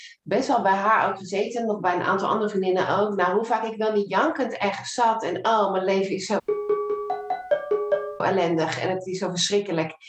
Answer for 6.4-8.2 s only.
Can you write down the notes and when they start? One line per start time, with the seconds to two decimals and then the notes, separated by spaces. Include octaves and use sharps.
6.48 G#4
6.69 G#4
6.90 G#4
7.10 F#5
7.30 F#5
7.51 D5
7.71 G#4
7.92 D5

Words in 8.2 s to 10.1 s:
ellendig en het is zo verschrikkelijk.